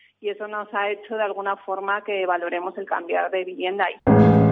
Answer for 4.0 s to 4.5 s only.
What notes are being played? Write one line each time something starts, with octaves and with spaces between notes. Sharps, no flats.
A1 A2 G#3 C#4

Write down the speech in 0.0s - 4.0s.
y eso nos ha hecho de alguna forma que valoremos el cambiar de vivienda y